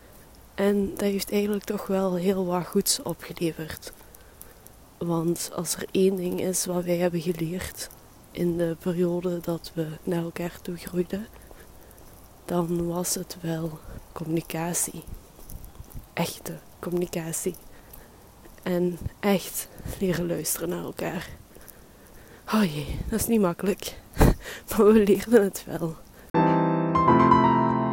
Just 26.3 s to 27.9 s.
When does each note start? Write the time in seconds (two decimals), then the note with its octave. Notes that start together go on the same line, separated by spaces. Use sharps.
26.34 E3 G3 C4 D#4 A5
26.95 C6
27.07 C3 F3 A3 C4 E4 B5
27.20 C6
27.31 B5
27.44 A#5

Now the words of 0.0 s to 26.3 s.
en dat heeft eigenlijk toch wel heel wat goeds opgeleverd. Want als er één ding is wat wij hebben geleerd in de periode dat we naar elkaar toe groeiden, dan was het wel communicatie. Echte communicatie. En echt leren luisteren naar elkaar. Oh jee, dat is niet makkelijk. Maar we leerden het wel.